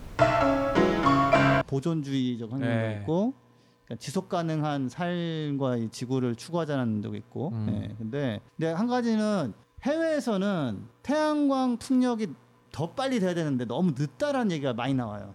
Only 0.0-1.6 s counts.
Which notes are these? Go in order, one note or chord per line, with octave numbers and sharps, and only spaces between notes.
B1 E5
C#4 E6
E3 F#3 G#3
C#3 C#6
F#1 C#3 G#3 E5 D7